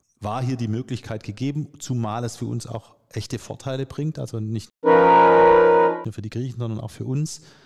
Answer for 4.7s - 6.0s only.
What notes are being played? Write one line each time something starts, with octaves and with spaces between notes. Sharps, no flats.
F3 C#4 D#4 A#4 B4